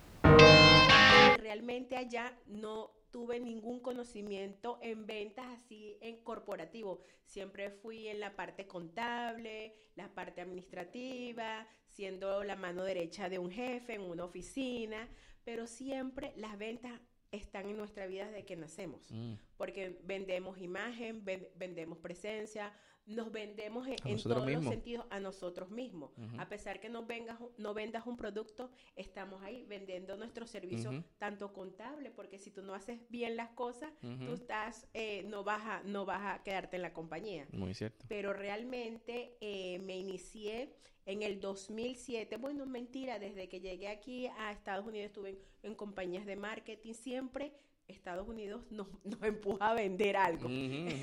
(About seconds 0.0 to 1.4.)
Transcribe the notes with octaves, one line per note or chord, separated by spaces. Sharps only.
G1 D#3 A#4 C6 D#6
B4 C5 D#5 G#5
G#3 C4 G#5 C#6 G#6
G#4 B4 G#5 D6 C7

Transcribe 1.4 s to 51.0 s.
realmente allá no tuve ningún conocimiento en ventas así en corporativo. Siempre fui en la parte contable, la parte administrativa, siendo la mano derecha de un jefe en una oficina, pero siempre las ventas están en nuestra vida desde que nacemos, mm. porque vendemos imagen, vendemos presencia, nos vendemos en, todos los sentidos a nosotros mismos. A pesar que no, vengas, no vendas un producto, estamos ahí vendiendo nuestro servicio, tanto contable, porque si tú no haces bien las cosas, tú estás, eh, no, vas a, no vas a quedarte en la compañía. Muy cierto. Pero realmente eh, me inicié en el 2007, bueno, mentira, desde que llegué aquí a Estados Unidos estuve en compañías de marketing, siempre Estados Unidos nos, empuja a vender algo.